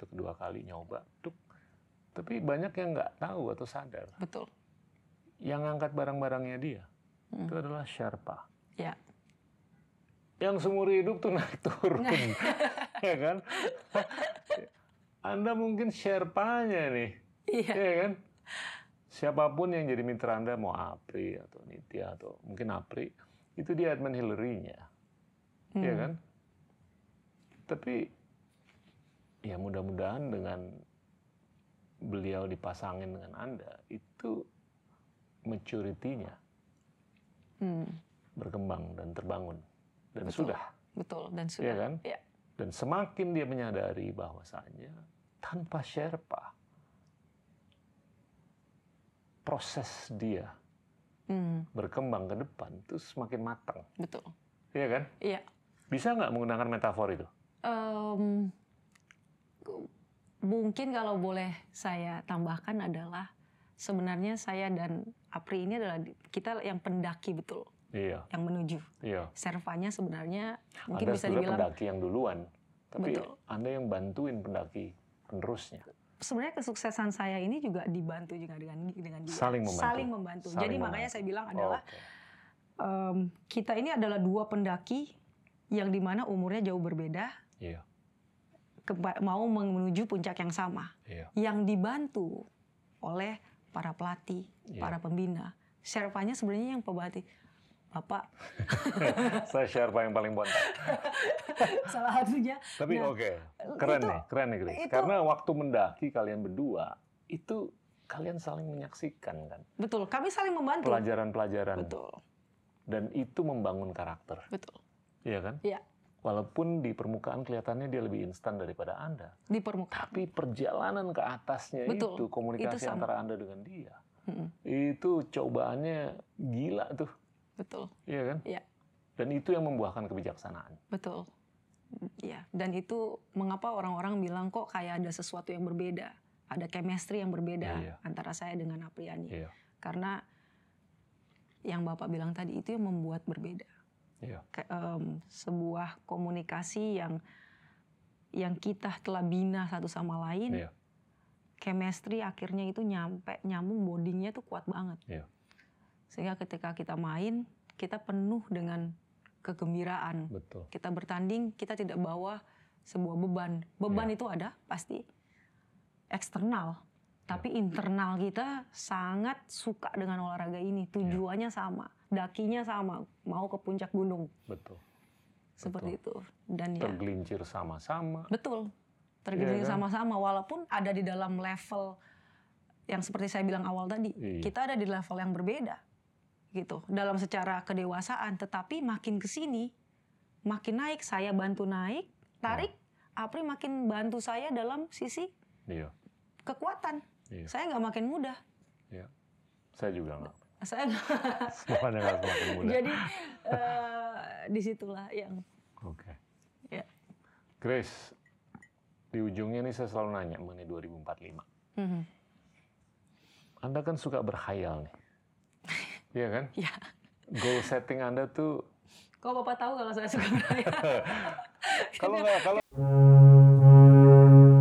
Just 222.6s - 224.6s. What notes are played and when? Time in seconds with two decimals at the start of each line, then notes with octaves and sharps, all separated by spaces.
222.76 C#3
223.60 C#3